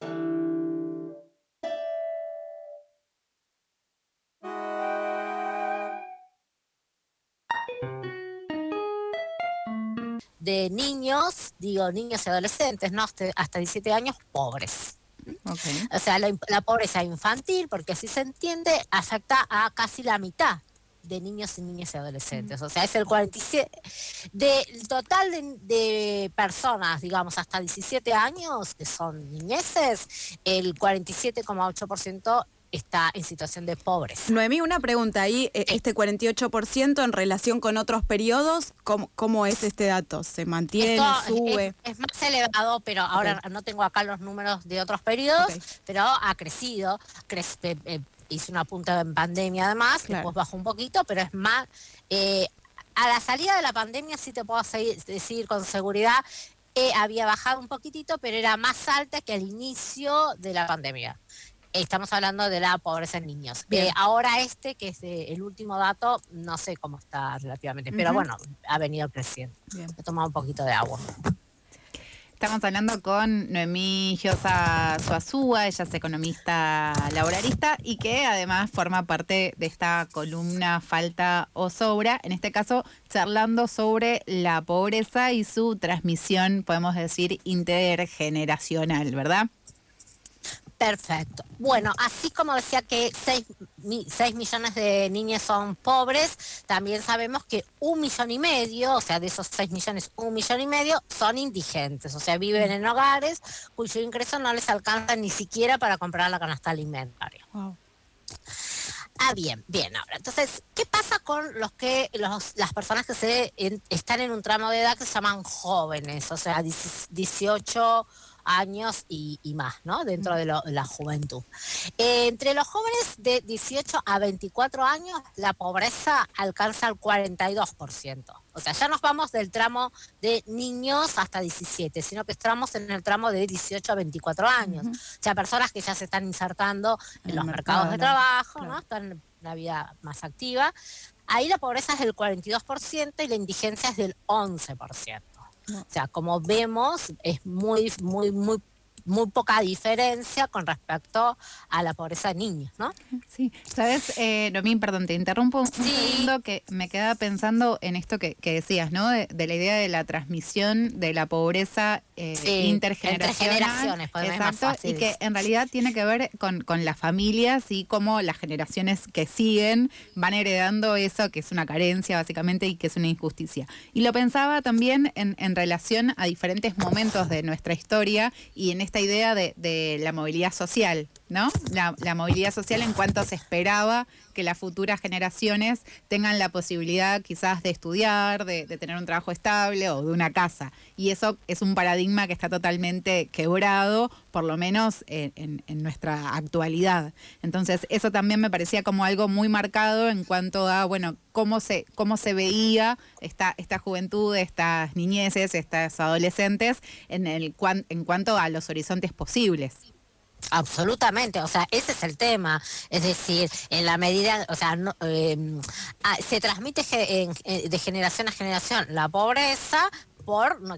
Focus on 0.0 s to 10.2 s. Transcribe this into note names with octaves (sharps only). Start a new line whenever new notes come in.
D3 E3 G3
D5 E5 G5
G#3 E4 F#4 D#5
F#5 G5
A#5
B4
C3
F#4
D#4
G#4
E5
F5
A3
A#3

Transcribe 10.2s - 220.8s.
de niños, digo niños y adolescentes, ¿no? Hasta, hasta 17 años pobres. O sea, la, la pobreza infantil, porque así se entiende, afecta a casi la mitad de niños y niñas y adolescentes. O sea, es el 47. Del total de, de personas, digamos, hasta 17 años, que son niñeces, el 47,8% está en situación de pobreza. Noemí, una pregunta ahí, eh, este 48% en relación con otros periodos, ¿cómo, cómo es este dato? ¿Se mantiene, Esto sube? Es, es más elevado, pero ahora no tengo acá los números de otros periodos, pero ha crecido. Crec- eh, hice una punta en pandemia además, Claro. después bajó un poquito, pero es más... eh, a la salida de la pandemia sí te puedo seguir- decir con seguridad, eh, había bajado un poquitito, pero era más alta que al inicio de la pandemia. Estamos hablando de la pobreza en niños. Eh, ahora este, que es el último dato, no sé cómo está relativamente, pero bueno, ha venido creciendo. Bien. He tomado un poquito de agua. Estamos hablando con Noemí Giosa Suazúa, ella es economista laboralista y que además forma parte de esta columna Falta o Sobra, en este caso charlando sobre la pobreza y su transmisión, podemos decir, intergeneracional, ¿verdad? Perfecto. Bueno, así como decía que 6, millones de niñas son pobres, también sabemos que un millón y medio, o sea, de esos 6 millones, un millón y medio son indigentes, o sea, viven en hogares cuyo ingreso no les alcanza ni siquiera para comprar la canasta alimentaria. Wow. Ah, bien, bien. Ahora, entonces, ¿qué pasa con los que los, las personas que se en- están en un tramo de edad que se llaman jóvenes? O sea, 10 18 años y, más, ¿no? Dentro de, la juventud. Eh, entre los jóvenes de 18 a 24 años, la pobreza alcanza el 42%. O sea, ya nos vamos del tramo de niños hasta 17, sino que estamos en el tramo de 18 a 24 años. O sea, personas que ya se están insertando en, los mercados de trabajo, ¿no? Están en la vida más activa. Ahí la pobreza es del 42% y la indigencia es del 11%. O sea, como vemos, es muy, muy, muy muy poca diferencia con respecto a la pobreza de niños, ¿no? Sí, sabes, eh, Romín, perdón, te interrumpo un segundo que me quedaba pensando en esto que, decías, ¿no? De, la idea de la transmisión de la pobreza eh, intergeneracional. Exacto, y que en realidad tiene que ver con, las familias y cómo las generaciones que siguen van heredando eso que es una carencia básicamente y que es una injusticia. Y lo pensaba también en, en relación a diferentes momentos de nuestra historia y en este esta idea de, la movilidad social, ¿no? La, movilidad social en cuanto se esperaba que las futuras generaciones tengan la posibilidad quizás de estudiar, de, tener un trabajo estable o de una casa. Y eso es un paradigma que está totalmente quebrado, por lo menos en, nuestra actualidad. Entonces, eso también me parecía como algo muy marcado en cuanto a, bueno, cómo se, cómo se veía esta, esta juventud, estas niñeces, estas adolescentes en, el, en cuanto a los horizontes posibles. Absolutamente, o sea, ese es el tema. Es decir, en la medida, o sea, em, ah, se transmite de generación a generación la pobreza, por,